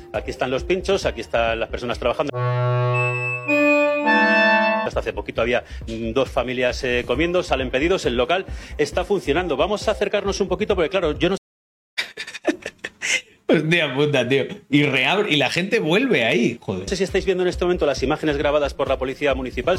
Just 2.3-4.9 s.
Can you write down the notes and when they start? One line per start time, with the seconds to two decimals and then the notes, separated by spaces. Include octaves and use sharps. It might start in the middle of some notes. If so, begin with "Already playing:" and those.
2.33 B2
2.93 E7
3.48 D4 D#7
4.05 E3 G#3 A3 A5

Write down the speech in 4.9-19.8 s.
Hasta hace poquito había mm, dos familias eh, comiendo, salen pedidos, el local está funcionando. Vamos a acercarnos un poquito, porque claro, yo no Hostia puta, tío. Y reabre, y la gente vuelve ahí, joder. No sé si estáis viendo en este momento las imágenes grabadas por la policía municipal,